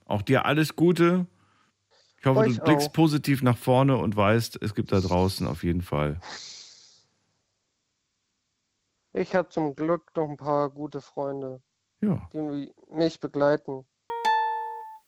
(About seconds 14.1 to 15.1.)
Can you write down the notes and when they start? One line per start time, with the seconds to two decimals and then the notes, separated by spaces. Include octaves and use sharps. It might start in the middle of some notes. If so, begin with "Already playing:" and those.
Already playing: A#4
14.25 A5